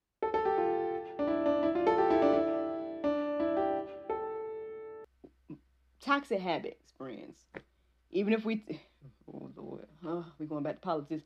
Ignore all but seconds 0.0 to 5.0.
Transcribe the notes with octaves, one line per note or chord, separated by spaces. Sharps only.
A4
A4
G4
F4
D4
E4
D4
E4
F4
A4
G4
E4
D4
E4
D4
E4
G4
A4